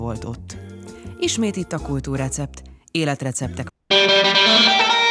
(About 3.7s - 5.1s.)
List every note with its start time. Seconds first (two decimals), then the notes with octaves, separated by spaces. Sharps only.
3.91 G3
4.08 G3
4.24 G3
4.35 G3
4.46 A3
4.56 A#3
4.67 G4
4.79 A4
4.90 A#4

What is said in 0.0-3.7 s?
volt ott. Ismét itt a kultúrrecept, életreceptek